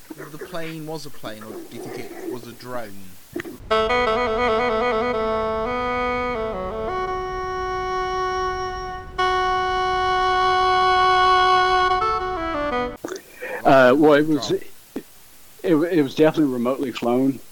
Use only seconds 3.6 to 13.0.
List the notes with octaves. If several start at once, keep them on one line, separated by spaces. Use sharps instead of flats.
A3
B3
A3
B3
A3
B3
A3
B3
A3
B3
A3
B3
A3
B3
A3
F#3
A3
F#4
F#4
F#4
F#4
A4
F#4
E4
D4
B3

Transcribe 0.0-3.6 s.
the plane was a plane, or do you think it was a drone?